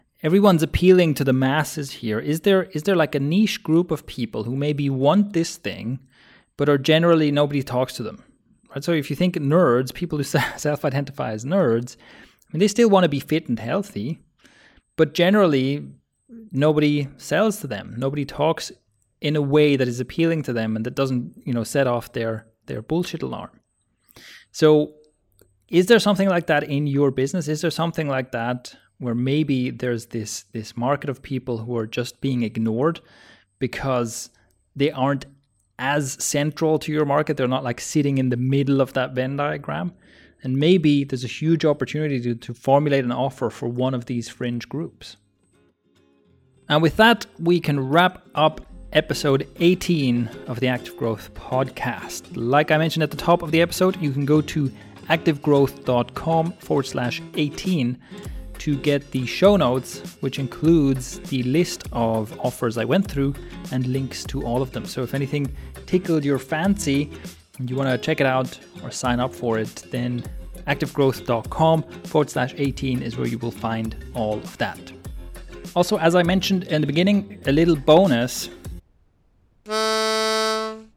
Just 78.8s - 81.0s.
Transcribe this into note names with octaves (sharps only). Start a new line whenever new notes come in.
A3